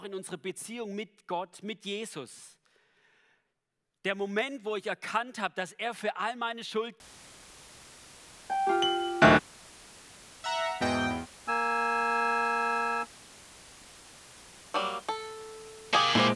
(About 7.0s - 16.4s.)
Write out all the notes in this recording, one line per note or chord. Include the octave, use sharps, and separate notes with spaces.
G5
F4 G4
F#7
D1 D2 D#3 E5 F#6
E5 F#5 A#5
E2 G#2 B2 E3 D#5 G5
E2
A#3 G#5 E6
F#3 G3 A#3
A4
A#3 G4 G#4 F5 G#5
A#2 G#3 E4 F4 G4 C5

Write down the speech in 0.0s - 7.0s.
in unserer Beziehung mit Gott, mit Jesus. Der Moment, wo ich erkannt habe, dass er für all meine Schuld